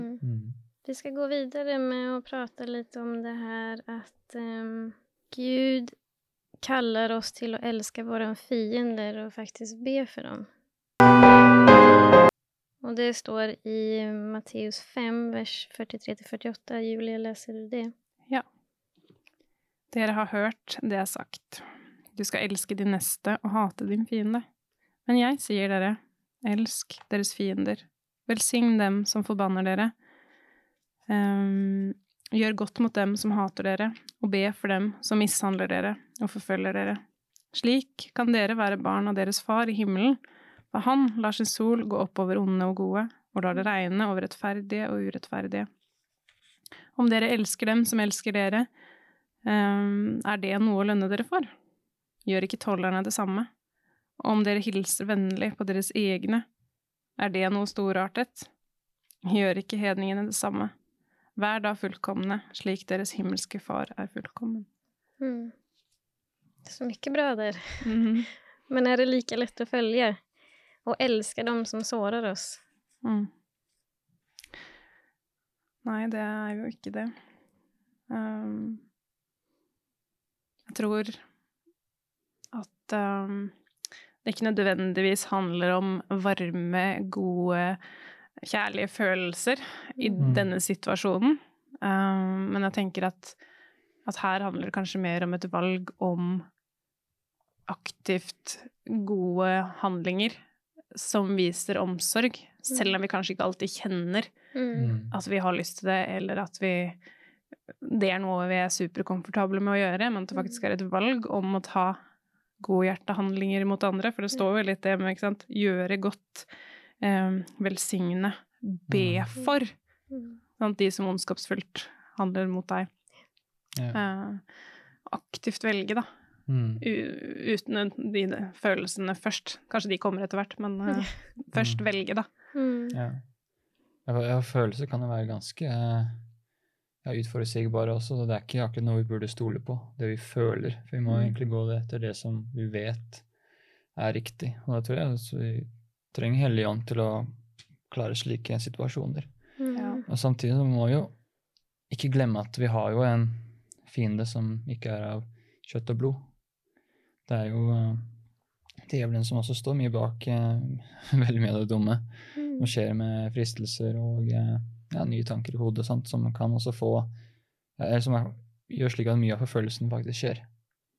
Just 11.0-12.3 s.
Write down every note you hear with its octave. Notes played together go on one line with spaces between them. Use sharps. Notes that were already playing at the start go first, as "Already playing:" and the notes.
Already playing: B2 G4 B4
G3 G4 B4
G#2 G#4 C5
F3 G#4 C5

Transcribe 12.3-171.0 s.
Och det står i Matteus 5, vers 43-48. Julia, läser du det? Ja. Dere har hørt det er sagt. Du skal elske din neste og hate din fiende. Men jeg sier dere, elsk deres fiender. Velsign dem som forbanner dere. Um, gjør godt mot dem som hater dere, og be for dem som mishandler dere og forfølger dere. Slik kan dere være barn av deres far i himmelen, for han lar sin sol gå opp over onde og gode, og lar det regne over rettferdige og urettferdige. Om dere elsker dem som elsker dere, ehm, er det noe å lønne dere for? Gjør ikke tollerne det samme? Og om dere hilser vennlig på deres egne, er det noe storartet? Gjør ikke hedningene det samme? Vær da fullkomne, slik deres himmelske far er fullkommen. Mm. Så mycket bröder. Mhm. Men är det lika lätt att följa? Och älska dem som sårar oss? Mm. Nei, det er jo ikke det. Um, jeg tror at um, det ikke nødvendigvis handler om varme, gode, kjærlige følelser i Mm. denne situasjonen. Um, men jeg tenker at, at her handler det kanskje mer om et valg om aktivt gode handlinger som viser omsorg, selv om vi kanskje ikke alltid kjenner Mm. At vi har lyst til det, eller at vi Det er noe vi er superkomfortable med å gjøre, men at det faktisk er et valg om å ta gode hjertehandlinger mot andre, for det står jo litt det med ikke sant? gjøre godt, eh, velsigne, be Mm. for Mm. sant? de som ondskapsfullt handler mot deg. Ja. Eh, aktivt velge, da. Mm. Uten de følelsene først. Kanskje de kommer etter hvert, men først Mm. velge, da. Mm. Ja. Ja, følelser kan jo være ganske eh, ja, utforutsigbare også. Det er ikke akkurat noe vi burde stole på, det vi føler. For vi må Mm. egentlig gå etter det som vi vet er riktig. Og da tror jeg at vi trenger Hellig Ånd til å klare slike situasjoner. Mm. Ja. Og samtidig så må vi jo ikke glemme at vi har jo en fiende som ikke er av kjøtt og blod. Det er jo eh, djevelen som også står mye bak eh, veldig mye av det dumme Mm. som skjer med fristelser og eh, ja, nye tanker i hodet, sant, som kan også få Eller som er, gjør slik at mye av forfølgelsen faktisk skjer.